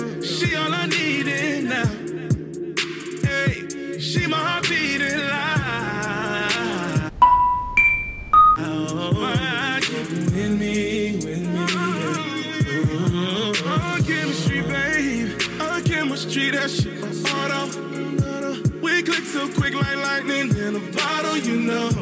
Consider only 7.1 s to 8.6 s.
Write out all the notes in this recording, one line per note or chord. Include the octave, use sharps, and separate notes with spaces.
B5
D7
D#6